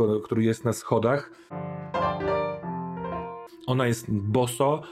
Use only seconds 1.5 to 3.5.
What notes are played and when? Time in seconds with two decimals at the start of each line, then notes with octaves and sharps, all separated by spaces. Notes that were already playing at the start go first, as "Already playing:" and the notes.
Already playing: G2 D3 F3
1.94 G2 D3 F3 C5 F5
2.02 D5 G5
2.20 D4 G4
2.28 A#4 D5
2.62 F2 C3 F3
2.97 A#4
3.04 C5
3.12 F4 A#4